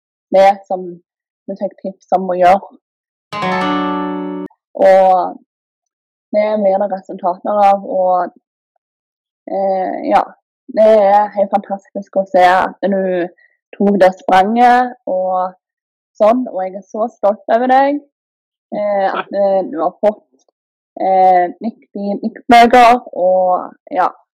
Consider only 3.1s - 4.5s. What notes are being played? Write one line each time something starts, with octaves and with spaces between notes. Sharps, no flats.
G#3
F#3
A4
D4